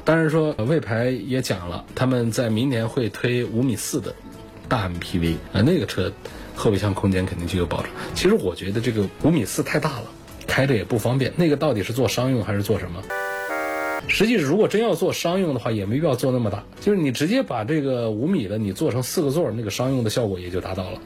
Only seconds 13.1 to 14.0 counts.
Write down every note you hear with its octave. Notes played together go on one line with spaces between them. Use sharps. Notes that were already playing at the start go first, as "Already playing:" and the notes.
Already playing: G4 B4 D5
D#4 G4 A#4 C#5 F5